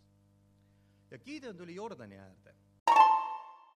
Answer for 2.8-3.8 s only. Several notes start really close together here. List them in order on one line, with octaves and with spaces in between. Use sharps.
A#5 C#6 A5 C6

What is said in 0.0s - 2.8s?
ja Gideon tuli Jordani äärde